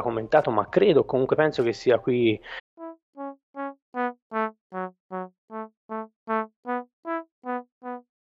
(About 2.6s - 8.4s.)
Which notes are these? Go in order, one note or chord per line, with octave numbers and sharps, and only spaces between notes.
E4
C#4
C#4
B3
A3
F#3
F#3
A3
A3
A3
B3
E4
B3
B3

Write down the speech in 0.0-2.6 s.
commentato ma credo, comunque penso che sia qui